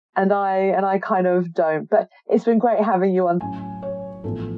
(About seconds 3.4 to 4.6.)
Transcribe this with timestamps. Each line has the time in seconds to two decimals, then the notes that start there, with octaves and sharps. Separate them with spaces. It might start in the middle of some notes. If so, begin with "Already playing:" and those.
3.41 A2 F#3 C#4 G#5
3.83 C#5
4.24 A1 A2 F3 B3 F4 A4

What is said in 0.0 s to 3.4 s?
and I, and I kind of don't. But it's been great having you on.